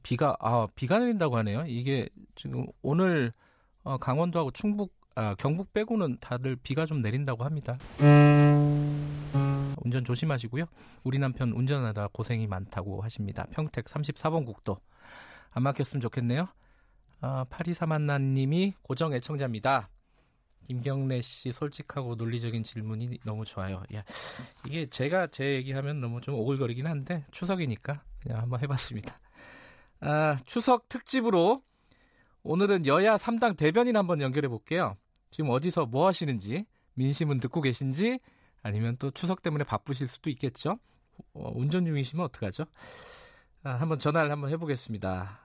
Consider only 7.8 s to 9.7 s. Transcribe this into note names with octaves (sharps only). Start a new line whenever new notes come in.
D3
C#3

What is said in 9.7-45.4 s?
운전 조심하시고요. 우리 남편 운전하다 고생이 많다고 하십니다. 평택 34번 국도 안 막혔으면 좋겠네요. 아, 8231님이 고정 애청자입니다. 김경래 씨 솔직하고 논리적인 질문이 너무 좋아요. 야, 이게 제가 제 얘기하면 너무 좀 오글거리긴 한데 추석이니까 그냥 한번 해봤습니다. 아, 추석 특집으로 오늘은 여야 3당 대변인 한번 연결해 볼게요. 지금 어디서 뭐 하시는지 민심은 듣고 계신지 아니면 또 추석 때문에 바쁘실 수도 있겠죠. 어, 운전 중이시면 어떡하죠? 아, 한번 전화를 한번 해보겠습니다.